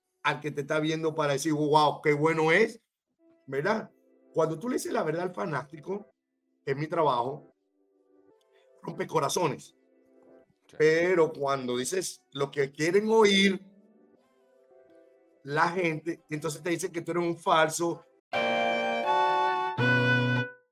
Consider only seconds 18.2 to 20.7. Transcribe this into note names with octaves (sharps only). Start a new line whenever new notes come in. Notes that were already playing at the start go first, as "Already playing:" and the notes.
A#3 C5 D5 F5 G5
F#4 A5
B2 B3 C#4 B4